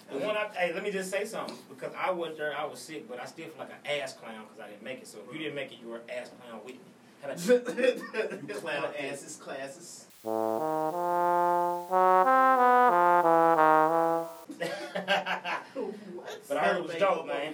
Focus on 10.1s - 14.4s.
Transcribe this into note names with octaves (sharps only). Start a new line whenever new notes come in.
A2
D#3
F3
F#3
C4
B3
F3
E3
D#3
E3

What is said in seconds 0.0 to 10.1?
the one I, hey, let me just say something because I wasn't there. I was sick, but I still feel like an ass clown because I didn't make it. So if you didn't make it, you were an ass clown with me. Had Clown asses, classes.